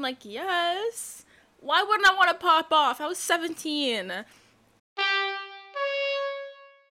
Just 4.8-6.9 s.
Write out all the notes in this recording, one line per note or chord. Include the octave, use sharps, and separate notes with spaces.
G4
C#5